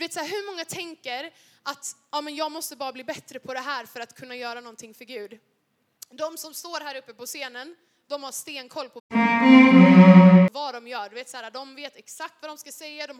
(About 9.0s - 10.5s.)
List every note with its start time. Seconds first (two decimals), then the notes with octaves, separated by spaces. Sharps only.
9.12 A#3
9.44 C4
9.74 F#3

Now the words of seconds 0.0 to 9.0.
vet, så här, hur många tänker att ja, men jag måste bara bli bättre på det här för att kunna göra någonting för Gud? De som står här uppe på scenen, de har stenkoll på